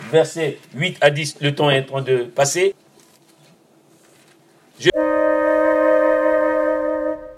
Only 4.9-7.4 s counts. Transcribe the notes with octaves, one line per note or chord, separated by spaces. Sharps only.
D#4 C5 D5 D#5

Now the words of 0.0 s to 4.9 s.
verset 8 à 10, le temps est en train de passer. Je